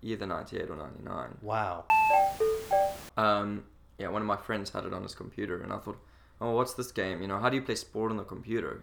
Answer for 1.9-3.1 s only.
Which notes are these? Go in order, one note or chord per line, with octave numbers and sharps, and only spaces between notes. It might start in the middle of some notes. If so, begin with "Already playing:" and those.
Already playing: A5
D5 G5
A4
D5 G5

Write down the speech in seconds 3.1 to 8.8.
Um, yeah, one of my friends had it on his computer, and I thought, oh, what's this game? You know, how do you play sport on the computer?